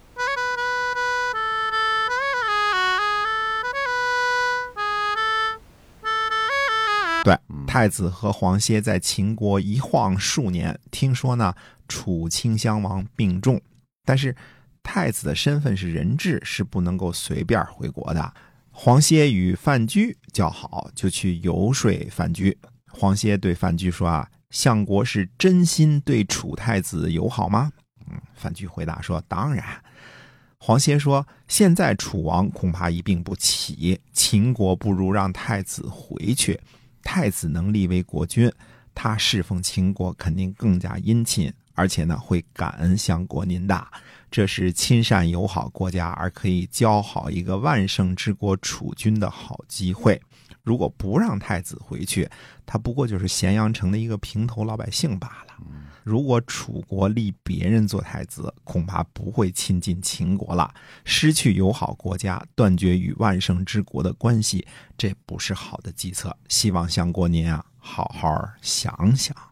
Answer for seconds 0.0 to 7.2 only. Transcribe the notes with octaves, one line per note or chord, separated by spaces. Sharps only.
B4
C#5
B4
B4
B4
A4
A4
B4
C#5
B4
A4
G#4
F#4
G#4
A4
B4
C#5
B4
G#4
A4
A4
A4
C#5
A4
G#4
E4